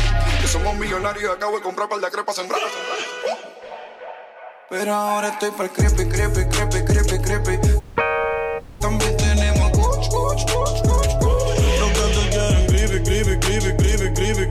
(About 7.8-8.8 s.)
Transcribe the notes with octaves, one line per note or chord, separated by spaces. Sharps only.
A#4 C#5 D#5 G5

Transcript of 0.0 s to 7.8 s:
Que somos millonarios y acabo de comprar par de crepas sembrar. Pero ahora estoy para creepy, creepy, creepy, creepy, creepy.